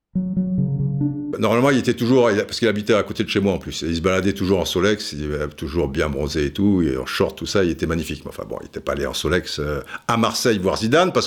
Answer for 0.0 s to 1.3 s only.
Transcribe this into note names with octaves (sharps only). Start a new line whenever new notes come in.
F#3
F#3
C#3
C#3
D4